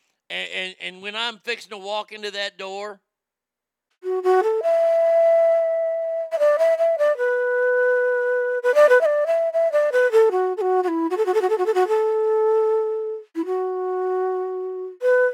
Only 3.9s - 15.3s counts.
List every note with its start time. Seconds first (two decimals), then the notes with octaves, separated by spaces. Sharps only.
4.03 F#4
4.23 F#4
4.43 A4
4.63 E5
6.32 E5
6.39 D5
6.58 E5
6.78 E5
6.98 D5
7.17 B4
8.63 B4
8.74 D5
8.89 B4
9.01 E5
9.05 D5
9.26 E5
9.53 E5
9.72 D5
9.92 B4
10.12 A4
10.31 F#4
10.57 A4
10.61 F#4
10.83 F#4
10.88 E4
11.10 F#4
11.17 A4
11.26 F#4
11.34 A4
11.41 F#4
11.49 A4
11.58 F#4
11.66 A4
11.74 F#4
11.88 A4
13.35 E4
13.45 F#4
15.02 B4